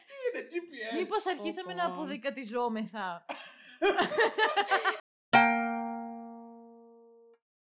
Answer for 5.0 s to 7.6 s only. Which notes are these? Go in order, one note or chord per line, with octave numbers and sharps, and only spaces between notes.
A#3 G5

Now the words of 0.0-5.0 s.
Είναι GPS. Μήπως αρχίσαμε πω. να αποδικατιζόμεθα.